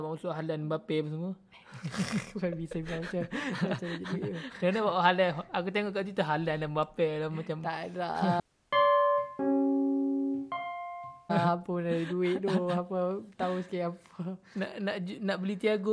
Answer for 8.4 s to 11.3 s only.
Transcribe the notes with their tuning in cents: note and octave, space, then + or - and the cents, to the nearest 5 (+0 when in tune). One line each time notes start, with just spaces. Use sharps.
D5 -35 C6 +0
C#4 -15 G4 -30
F5 +0 C6 +15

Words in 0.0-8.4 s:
masuk Haaland, Mbappe apa semua. Bukan bisa bilang macam Macam. Dia nak bawa Haaland. Aku tengok kat Twitter Haaland dan Mbappe lah macam Tak ada